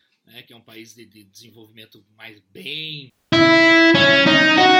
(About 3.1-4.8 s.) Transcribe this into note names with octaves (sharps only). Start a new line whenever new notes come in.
E4
C#4
D#4
F#4